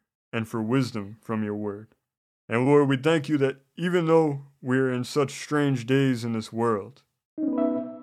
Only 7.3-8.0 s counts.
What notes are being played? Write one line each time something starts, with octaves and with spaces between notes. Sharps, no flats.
B3 C#4 D#4 B4 E5